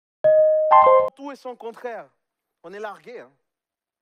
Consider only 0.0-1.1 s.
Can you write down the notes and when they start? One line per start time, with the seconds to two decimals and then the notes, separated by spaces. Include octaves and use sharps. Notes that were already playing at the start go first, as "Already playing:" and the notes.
0.24 D#5
0.71 G5 A5 C6
0.84 C5 C6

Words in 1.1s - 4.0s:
tout et son contraire. On est largué. Hein.